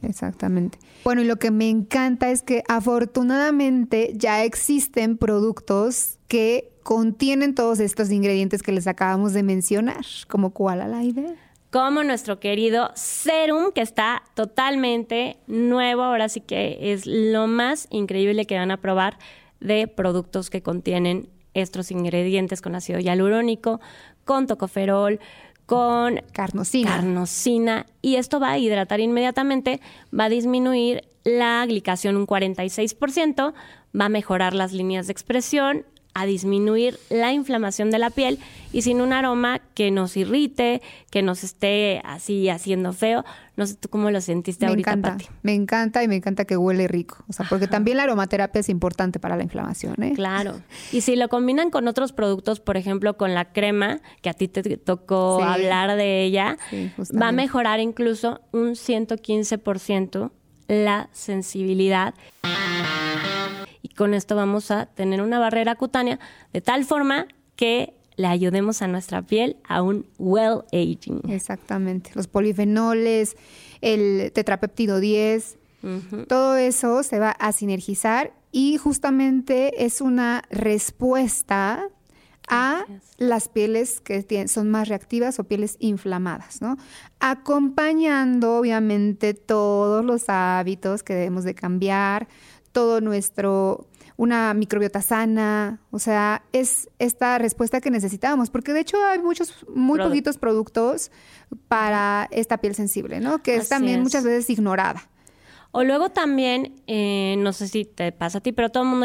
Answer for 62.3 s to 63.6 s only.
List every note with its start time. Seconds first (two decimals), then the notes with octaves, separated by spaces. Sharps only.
62.44 F3
62.54 G3
62.65 F3
62.84 D#3
63.24 G3